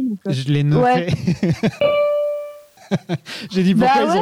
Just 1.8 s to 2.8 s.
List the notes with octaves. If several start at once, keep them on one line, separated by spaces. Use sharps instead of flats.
D5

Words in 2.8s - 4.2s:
J'ai dit Bah pourquoi ils ouais.